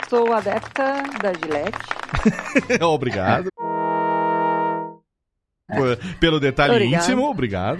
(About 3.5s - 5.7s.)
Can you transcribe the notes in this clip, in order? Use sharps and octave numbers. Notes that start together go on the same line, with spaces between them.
E3 G#3 A#4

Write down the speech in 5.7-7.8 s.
por- pelo detalhe Obrigada. íntimo. Obrigado,